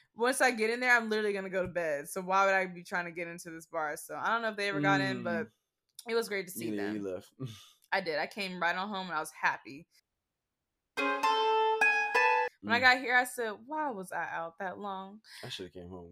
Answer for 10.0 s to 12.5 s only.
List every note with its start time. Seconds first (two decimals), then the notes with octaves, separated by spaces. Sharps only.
10.97 C#4 G#4 C5
11.23 A4 C6
11.81 G#5
12.15 B4 G#5 A5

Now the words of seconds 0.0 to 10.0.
Once I get in there, I'm literally gonna go to bed. So why would I be trying to get into this bar? So I don't know if they ever got in, Mm. but it was great to see Yeah, them. you left. I did. I came right on home and I was happy.